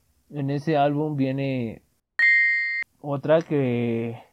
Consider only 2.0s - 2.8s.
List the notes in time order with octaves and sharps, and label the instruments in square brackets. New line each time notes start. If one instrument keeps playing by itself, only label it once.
[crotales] A#6 C7